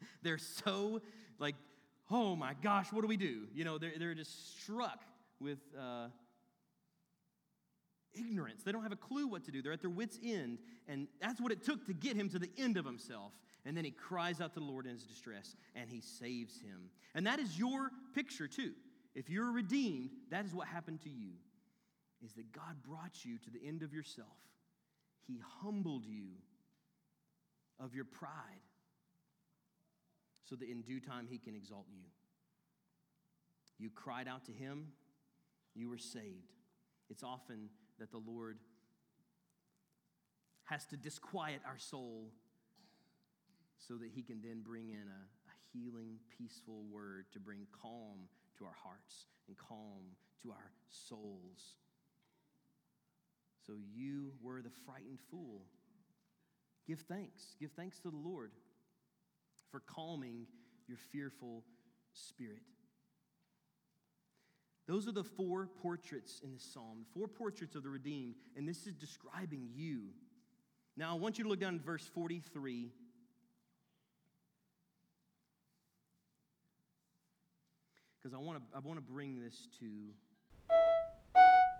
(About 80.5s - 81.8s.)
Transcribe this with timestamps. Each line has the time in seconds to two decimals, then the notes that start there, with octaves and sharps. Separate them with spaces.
80.71 E5
81.36 F#5